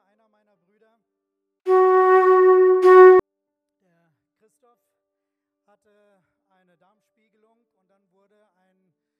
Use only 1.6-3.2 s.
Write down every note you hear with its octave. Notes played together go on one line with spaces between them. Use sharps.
F#4
F#4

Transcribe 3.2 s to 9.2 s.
der Christoph, hatte eine Darmspiegelung und dann wurde ein